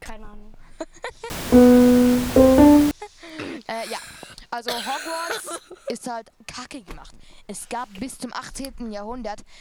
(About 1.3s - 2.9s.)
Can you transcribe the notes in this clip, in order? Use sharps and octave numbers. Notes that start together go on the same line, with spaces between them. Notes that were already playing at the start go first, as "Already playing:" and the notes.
B3
C4
D4